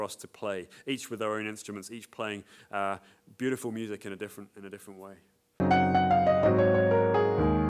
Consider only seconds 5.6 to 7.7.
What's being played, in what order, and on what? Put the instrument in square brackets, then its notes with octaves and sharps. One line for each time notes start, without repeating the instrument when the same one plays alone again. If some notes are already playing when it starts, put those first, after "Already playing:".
Already playing: [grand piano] F#2 C#3 F#3 C4 D#4
[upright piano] F#5
F#5
F5
D#5
[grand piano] G#2 F#3 C4 F#4 [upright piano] D#5
[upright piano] C#5
C#5
A#4
G#4
[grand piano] D#2 D#3 G#3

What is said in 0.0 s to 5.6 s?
us to play, each with our own instruments, each playing uh, beautiful music in a, different, in a different way.